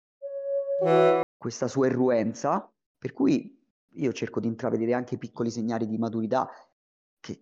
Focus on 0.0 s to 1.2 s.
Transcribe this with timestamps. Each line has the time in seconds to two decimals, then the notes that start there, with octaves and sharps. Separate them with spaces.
0.22 C#5
0.82 E3 F#4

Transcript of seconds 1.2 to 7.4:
questa sua irruenza, per cui io cerco di intravedere anche piccoli segnali di maturità che,